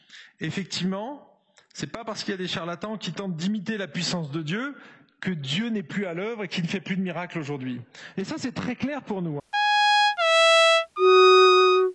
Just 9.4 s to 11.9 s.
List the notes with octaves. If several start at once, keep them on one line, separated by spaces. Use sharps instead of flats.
G#5
E5
F#4 D#6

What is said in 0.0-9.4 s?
Effectivement, c'est pas parce qu'il y a des charlatans qui tentent d'imiter la puissance de Dieu que Dieu n'est plus à l'œuvre et qu'il ne fait plus de miracles aujourd'hui. Et ça, c'est très clair pour nous.